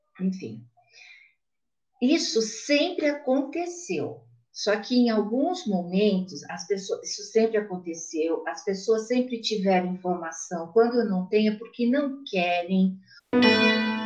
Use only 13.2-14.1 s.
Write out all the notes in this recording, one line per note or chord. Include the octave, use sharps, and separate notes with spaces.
B3
A3 B4